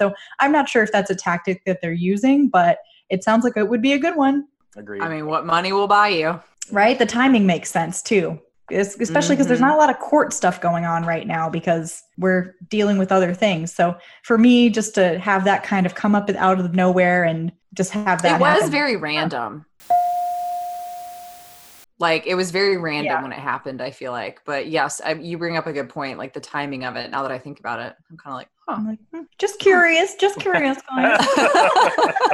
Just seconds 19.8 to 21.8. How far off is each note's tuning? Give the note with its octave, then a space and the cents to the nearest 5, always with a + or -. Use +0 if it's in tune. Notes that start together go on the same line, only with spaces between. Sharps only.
F5 +25